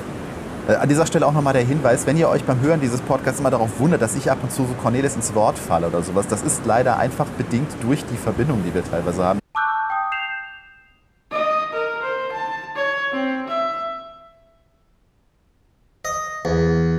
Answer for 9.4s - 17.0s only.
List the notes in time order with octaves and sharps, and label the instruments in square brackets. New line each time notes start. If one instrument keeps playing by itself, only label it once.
[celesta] A5 C#6 D6 E6 F#6 G6
G5 D#6
G6 C7 E7 F7
[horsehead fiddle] D#5
A#4
C5
A5
C#5
C4
E5
[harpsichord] D#5
E2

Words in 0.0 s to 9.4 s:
Äh, An dieser Stelle auch nochmal der Hinweis, wenn ihr euch beim Hören dieses Podcasts immer darauf wundert, dass ich ab und zu so Cornelis ins Wort falle oder sowas, das ist leider einfach bedingt durch die Verbindung, die wir teilweise haben.